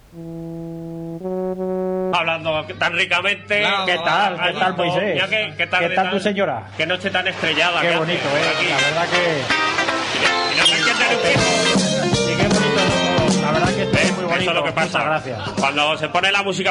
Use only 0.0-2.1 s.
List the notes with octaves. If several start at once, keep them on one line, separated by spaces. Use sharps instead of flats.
E3
F#3
F#3